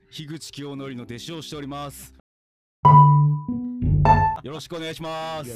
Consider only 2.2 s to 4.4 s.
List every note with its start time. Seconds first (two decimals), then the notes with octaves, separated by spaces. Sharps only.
2.85 D3 B5
3.48 B3
3.82 F#1 D2 D3
4.05 A5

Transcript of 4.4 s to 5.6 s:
よろしくお願いします。